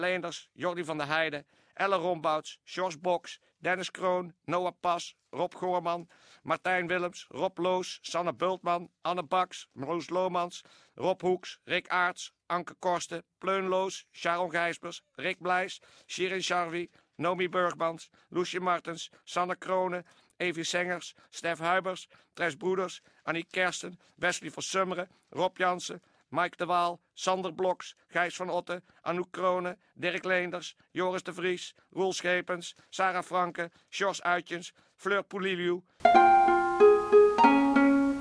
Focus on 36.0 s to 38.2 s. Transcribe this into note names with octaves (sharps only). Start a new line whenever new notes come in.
F5
F4 G5
F4
G#4
G#4
A#5
C#4 G#5
C#4